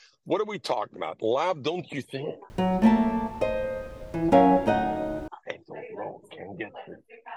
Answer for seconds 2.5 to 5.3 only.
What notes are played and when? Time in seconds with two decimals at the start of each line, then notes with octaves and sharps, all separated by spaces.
2.58 F#3
2.82 A3 A#3 E5 A5
3.41 C5 D#5
4.14 E3
4.32 F#3 C#4 A#4 E5 F5 G#5
4.66 D2 D#4 D#5 F#5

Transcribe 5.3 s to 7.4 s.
I don't know. Can get the,